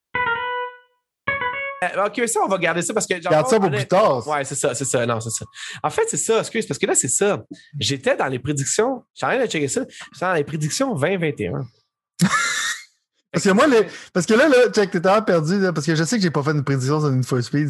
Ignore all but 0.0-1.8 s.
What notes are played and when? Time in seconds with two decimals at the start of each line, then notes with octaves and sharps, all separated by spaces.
0.15 B4
0.26 A#4
0.35 B4
1.28 C#5
1.41 B4
1.53 C#5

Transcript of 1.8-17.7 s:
Ok, ça, on va garder ça parce que. Garde ça pour plus tard. Ouais, c'est ça, c'est ça. Non, c'est ça. En fait, c'est ça, excuse, parce que là, c'est ça. J'étais dans les prédictions. J'ai rien de checker ça. J'étais dans les prédictions 2021. Parce que moi, le- parce que là, là, check, tellement perdu, là, parce que je sais que j'ai pas fait une prédiction sur Need for Speed.